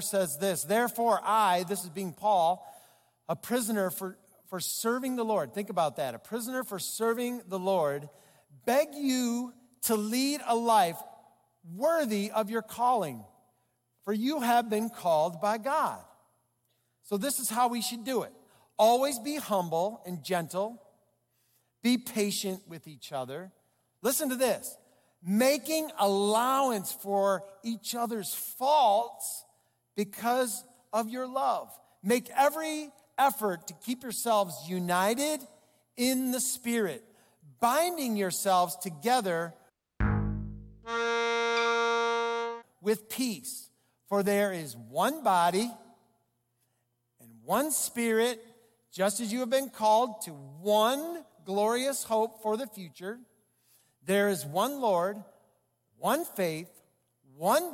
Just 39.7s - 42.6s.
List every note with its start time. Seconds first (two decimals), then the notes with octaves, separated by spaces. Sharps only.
40.00 G#1
40.86 A#3
41.57 D6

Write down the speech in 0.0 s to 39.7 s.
says this Therefore, I, this is being Paul, a prisoner for, for serving the Lord. Think about that. A prisoner for serving the Lord, beg you to lead a life worthy of your calling, for you have been called by God. So, this is how we should do it always be humble and gentle, be patient with each other. Listen to this making allowance for each other's faults because of your love. Make every effort to keep yourselves united in the Spirit, binding yourselves together